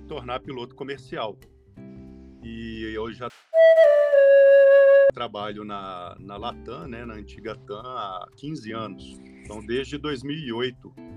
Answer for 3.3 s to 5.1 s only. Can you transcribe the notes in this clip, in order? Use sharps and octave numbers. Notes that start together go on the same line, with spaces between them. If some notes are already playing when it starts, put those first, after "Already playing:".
E5
E5
D5
C#5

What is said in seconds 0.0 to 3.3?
tornar piloto comercial. E eu já